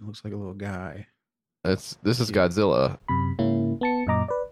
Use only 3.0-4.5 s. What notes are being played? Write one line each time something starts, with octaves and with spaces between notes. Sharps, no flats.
F#2 C3 B5
G#2 C#3 A#3 C#4 E4
B3 A5 C#7
F#2 A#2 D#5 A#5 D6
B4 D5